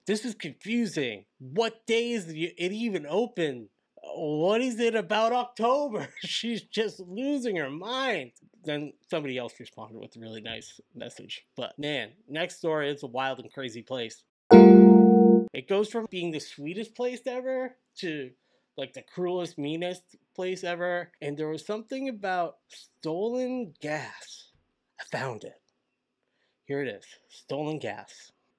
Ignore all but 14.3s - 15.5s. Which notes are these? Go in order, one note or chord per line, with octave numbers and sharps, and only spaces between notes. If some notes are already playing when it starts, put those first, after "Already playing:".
G3 A3 F4 A#4 F#5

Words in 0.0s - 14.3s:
This is confusing. What days it even open? what is it about October? She's just losing her mind. Then somebody else responded with a really nice message. But man, next door is a wild and crazy place.